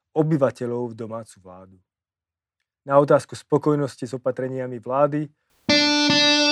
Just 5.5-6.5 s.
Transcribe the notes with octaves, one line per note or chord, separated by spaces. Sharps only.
D4
D4